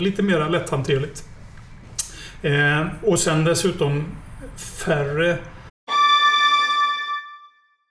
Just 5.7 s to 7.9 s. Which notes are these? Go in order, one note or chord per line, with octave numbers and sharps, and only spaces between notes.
D6 A6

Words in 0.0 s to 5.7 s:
Lite mer lätthanterligt. Och sen dessutom färre